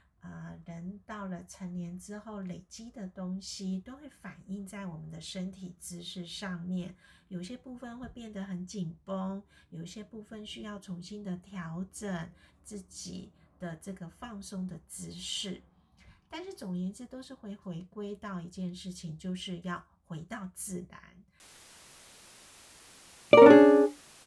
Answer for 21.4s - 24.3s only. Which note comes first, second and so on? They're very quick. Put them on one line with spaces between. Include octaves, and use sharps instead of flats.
D5 A#4 C#4 D4 G#4